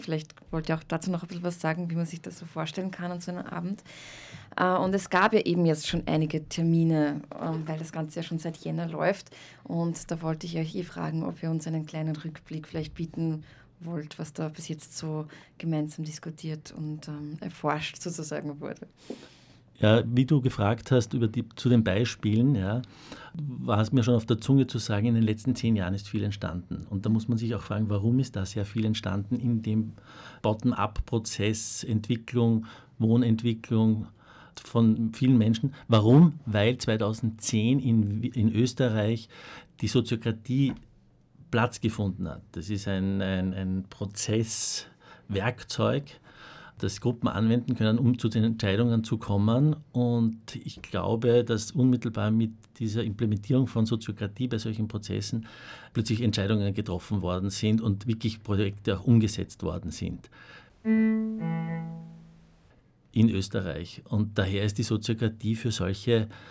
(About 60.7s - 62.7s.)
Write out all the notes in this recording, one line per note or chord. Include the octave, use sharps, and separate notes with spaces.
A3
E3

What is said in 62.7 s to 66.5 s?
in Österreich. Und daher ist die Soziokratie für solche